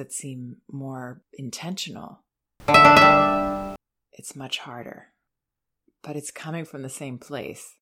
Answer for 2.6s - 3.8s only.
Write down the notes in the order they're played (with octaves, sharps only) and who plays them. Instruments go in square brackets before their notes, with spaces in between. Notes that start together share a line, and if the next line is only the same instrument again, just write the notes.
[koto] D3
E5
D4
G3 E5